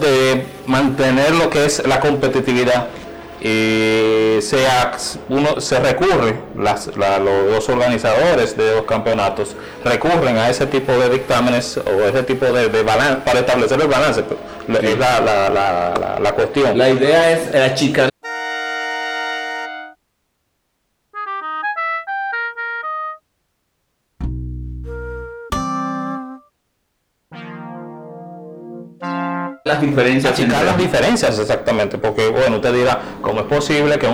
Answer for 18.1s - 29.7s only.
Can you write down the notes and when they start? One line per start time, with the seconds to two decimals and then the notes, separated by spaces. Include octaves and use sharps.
18.24 D#4 A#4 F5 F#5 A#5
21.15 G#4
21.26 G4
21.42 D#4
21.63 G#5
21.77 E5
22.08 G5
22.33 A#4
22.57 A#4
22.83 D#5
24.20 B1 D#4
24.85 A#4
25.52 E3 G3 C4 D5
27.31 D#3 F3 A#3
29.02 F3 C#4 E5 F5